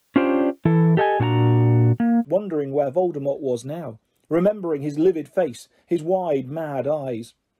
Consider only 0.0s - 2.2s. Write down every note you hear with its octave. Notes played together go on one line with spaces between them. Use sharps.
C#4 D4 F4 G4 C5 D5
E3 E4 A4
G4 A4 D#5 G5 G#5
A#2 D4 F#4 G#5 A#5
A#3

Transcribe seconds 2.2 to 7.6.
wondering where Voldemort was now, remembering his livid face, his wide, mad eyes.